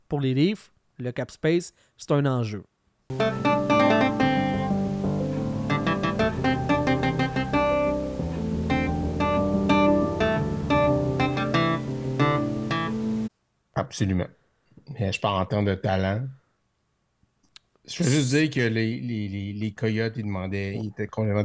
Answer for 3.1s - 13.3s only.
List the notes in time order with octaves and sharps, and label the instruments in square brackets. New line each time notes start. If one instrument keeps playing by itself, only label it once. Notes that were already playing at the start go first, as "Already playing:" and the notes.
Already playing: [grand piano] C3
[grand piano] G3 [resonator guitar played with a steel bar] A3
[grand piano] A2
[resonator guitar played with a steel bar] D4
[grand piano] G3
[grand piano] A2 [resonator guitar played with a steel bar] D4
[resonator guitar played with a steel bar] C4
[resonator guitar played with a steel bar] A3 [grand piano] D4
[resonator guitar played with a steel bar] C4
[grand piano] A2
[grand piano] G1 [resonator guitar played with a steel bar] C4
[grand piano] G2
G1
G3
G1
G1
C4
A2
A2
[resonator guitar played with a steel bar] D3 [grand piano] G3
[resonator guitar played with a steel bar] E3 [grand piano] G3
[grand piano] A2 [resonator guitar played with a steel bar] E3
[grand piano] E1 [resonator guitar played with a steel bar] A3
[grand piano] C3
[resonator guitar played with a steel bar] C4
[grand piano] C3
[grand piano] E1 [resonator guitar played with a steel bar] D4
[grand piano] C3 [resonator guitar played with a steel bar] C4
[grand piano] E2 [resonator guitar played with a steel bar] C4
[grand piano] C3 [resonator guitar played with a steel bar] C4
[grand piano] C2 [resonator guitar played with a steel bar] C4
[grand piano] C2 [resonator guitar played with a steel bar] D4
[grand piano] C4
C2
C4
E2
A3
E1
[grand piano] D3 [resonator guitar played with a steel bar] C4
[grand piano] E1
E1
[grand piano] G2 [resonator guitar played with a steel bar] D4
[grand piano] G2
G3
[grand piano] G3 [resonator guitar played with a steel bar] D4
[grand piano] E4
G2
[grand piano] E1 [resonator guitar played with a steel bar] A3
[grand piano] D2
E1
[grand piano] C3 [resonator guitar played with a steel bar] D4
[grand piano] C3
C3
[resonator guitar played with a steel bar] C4 [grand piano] D4
[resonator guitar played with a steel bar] G3 [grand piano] A3
[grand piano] C3 [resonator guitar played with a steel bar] E3
[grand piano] D4
C3
C3
[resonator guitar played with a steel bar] D3 [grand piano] E4
[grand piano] A2
A3
[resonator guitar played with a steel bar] E3 [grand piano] A3
[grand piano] A3
A2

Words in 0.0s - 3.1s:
Pour les Leafs, le cap space, c'est un enjeu.